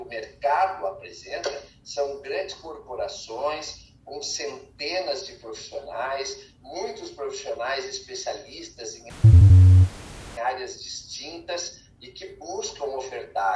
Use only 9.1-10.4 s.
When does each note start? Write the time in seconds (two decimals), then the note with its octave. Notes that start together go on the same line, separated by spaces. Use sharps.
9.24 A2
9.32 F2
9.41 G2
9.50 F#2